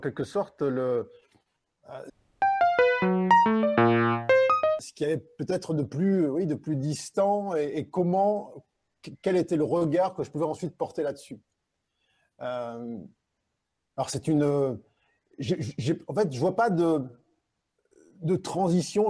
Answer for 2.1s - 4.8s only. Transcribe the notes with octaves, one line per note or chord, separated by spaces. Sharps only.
G5
F5
B4
F#3
A#5
A3
D5
A#2
C5
D#6
D#5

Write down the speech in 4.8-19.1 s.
ce qui avait peut-être de plus, oui, de plus distant et, et, comment, quel était le regard que je pouvais ensuite porter là-dessus. Euh, alors c'est une, en fait, je vois pas de, de transition,